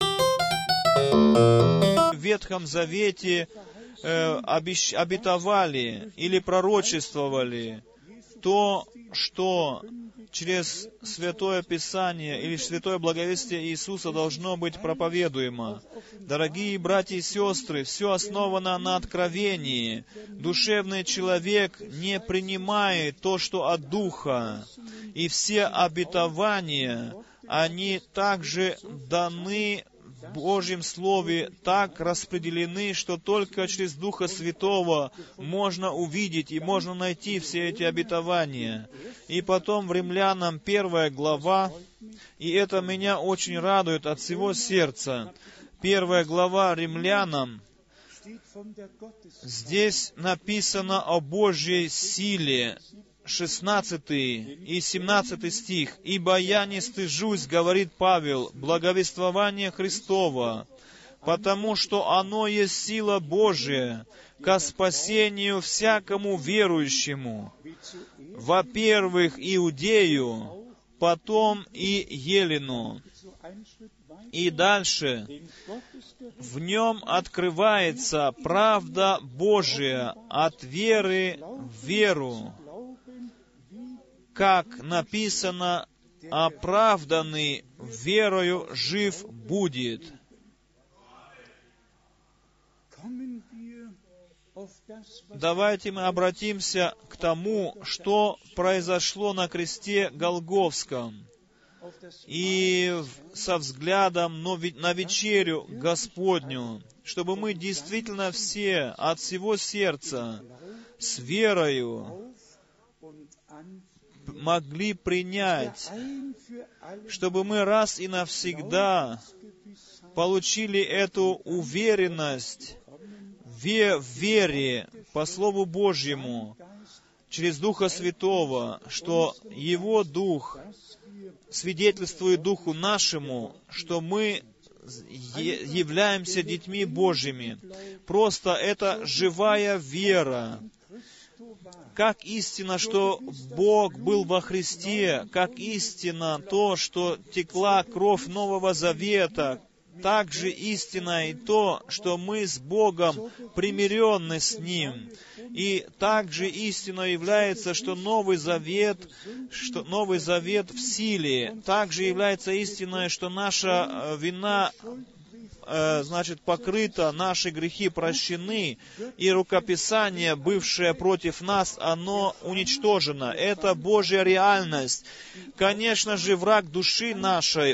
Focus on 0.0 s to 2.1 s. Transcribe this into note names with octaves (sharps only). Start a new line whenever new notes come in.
G4
C5
F5
G5
F#5
E5
C#3
D2
A#2
E2
G3
E4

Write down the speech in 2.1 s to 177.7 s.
в Ветхом Завете э, обещ, обетовали или пророчествовали то, что через Святое Писание или Святое Благовестие Иисуса должно быть проповедуемо. Дорогие братья и сестры, все основано на откровении. Душевный человек не принимает то, что от Духа. И все обетования, они также даны Божьем Слове так распределены, что только через Духа Святого можно увидеть и можно найти все эти обетования. И потом в Римлянам первая глава, и это меня очень радует от всего сердца. Первая глава Римлянам, Здесь написано о Божьей силе, 16 и 17 стих. «Ибо я не стыжусь,— говорит Павел,— благовествования Христова, потому что оно есть сила Божия ко спасению всякому верующему, во-первых, иудею, потом и елену». И дальше в нем открывается правда Божия от веры в веру, как написано, оправданный верою жив будет. Давайте мы обратимся к тому, что произошло на кресте Голговском, и со взглядом на вечерю Господню, чтобы мы действительно все от всего сердца с верою могли принять, чтобы мы раз и навсегда получили эту уверенность в вере по Слову Божьему через Духа Святого, что Его Дух свидетельствует Духу нашему, что мы являемся детьми Божьими. Просто это живая вера, как истина, что Бог был во Христе, как истина то, что текла кровь Нового Завета, также истина и то, что мы с Богом примиренны с Ним. И также истиной является, что Новый Завет, что Новый Завет в силе. Также является истиной, что наша э, вина Э, значит, покрыто, наши грехи прощены, и рукописание, бывшее против нас, оно уничтожено. Это Божья реальность. Конечно же, враг души нашей,